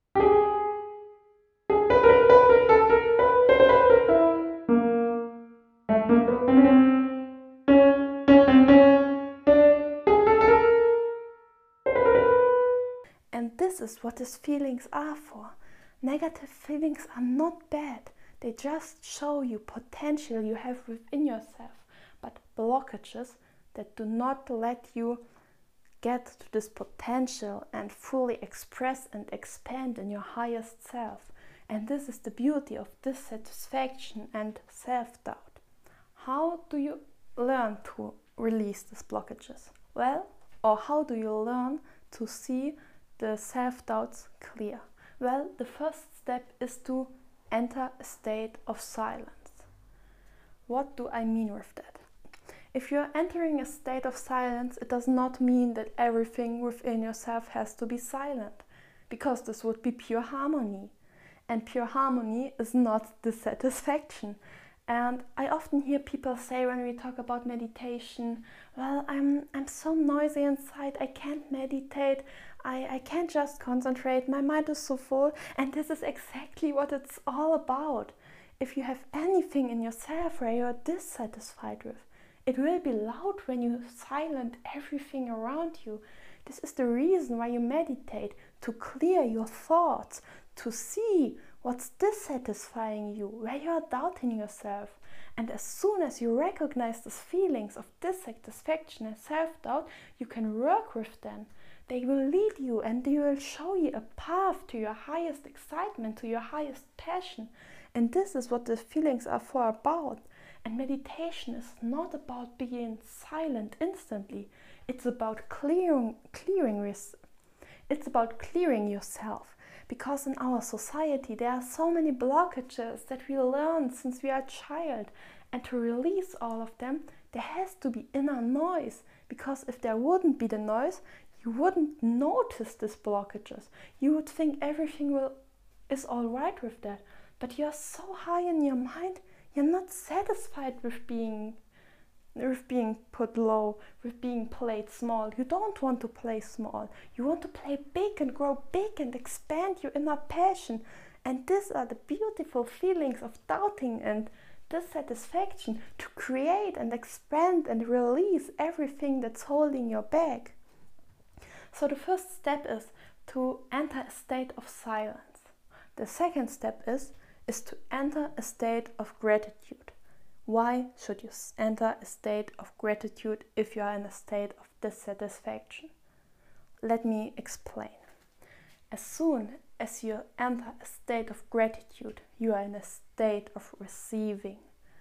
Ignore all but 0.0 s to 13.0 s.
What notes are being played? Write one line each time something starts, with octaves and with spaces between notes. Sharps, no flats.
G4
G#4
G#4
B4
A#4
B4
B4
A#4
A4
A#4
B4
C5
C5
B4
A#4
E4
A#3
A3
A#3
B3
C4
C#4
C4
C#4
C#4
C4
C#4
D4
G#4
A4
A4
A#4
C5
B4
A#4
B4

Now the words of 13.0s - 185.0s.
And this is what these feelings are for. Negative feelings are not bad, they just show you potential you have within yourself, but blockages that do not let you get to this potential and fully express and expand in your highest self. And this is the beauty of dissatisfaction and self doubt. How do you learn to release these blockages? Well, or how do you learn to see the self doubts clear? Well, the first step is to enter a state of silence. What do I mean with that? If you're entering a state of silence, it does not mean that everything within yourself has to be silent, because this would be pure harmony. And pure harmony is not dissatisfaction. And I often hear people say when we talk about meditation, well, I'm, I'm so noisy inside, I can't meditate, I, I can't just concentrate, my mind is so full. And this is exactly what it's all about. If you have anything in yourself where you're dissatisfied with, it will be loud when you silent everything around you. This is the reason why you meditate to clear your thoughts, to see what's dissatisfying you, where you are doubting yourself. And as soon as you recognize these feelings of dissatisfaction and self doubt, you can work with them. They will lead you and they will show you a path to your highest excitement, to your highest passion. And this is what the feelings are for about. And meditation is not about being silent instantly. It's about clearing clearing. It's about clearing yourself because in our society there are so many blockages that we learn since we are a child and to release all of them there has to be inner noise because if there wouldn't be the noise you wouldn't notice these blockages you would think everything will is all right with that but you're so high in your mind you're not satisfied with being with being put low, with being played small. You don't want to play small. You want to play big and grow big and expand your inner passion. And these are the beautiful feelings of doubting and dissatisfaction to create and expand and release everything that's holding you back. So, the first step is to enter a state of silence. The second step is, is to enter a state of gratitude. Why should you enter a state of gratitude if you are in a state of dissatisfaction? Let me explain. As soon as you enter a state of gratitude, you are in a state of receiving.